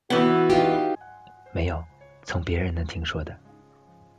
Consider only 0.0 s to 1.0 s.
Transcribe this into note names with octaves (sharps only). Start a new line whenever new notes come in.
E3 B3 F#4
D#4 F4 G4